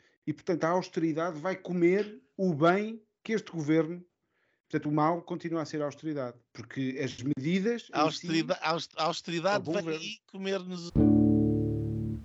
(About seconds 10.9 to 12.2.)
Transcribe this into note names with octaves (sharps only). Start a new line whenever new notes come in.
D2 A2 D3